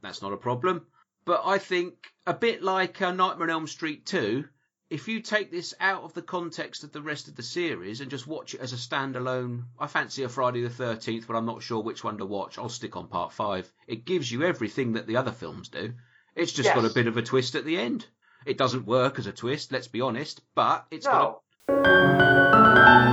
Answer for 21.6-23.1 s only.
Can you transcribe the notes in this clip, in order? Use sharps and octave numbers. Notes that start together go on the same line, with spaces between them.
C#4
F#3 G6
C#3
C#3 F#6
C#4
A3 E6
B2 F#6
G6
B2 A5